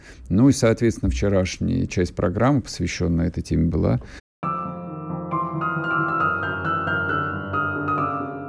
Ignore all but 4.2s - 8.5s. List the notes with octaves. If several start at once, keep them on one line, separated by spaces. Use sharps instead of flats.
F2 D6 E6
F2
D#3
F2
E3 C6 D6
E3
D#6 F6
E3
F6
D6 E6
E3
E6
F#2 D#6 F6
F#2 F6 G6
E3 E6 F#6
F#2 F6 G6
D3 E6 F#6
G2
D3 D#6 F6
D3
D#6
C#3 D6 E6
C#3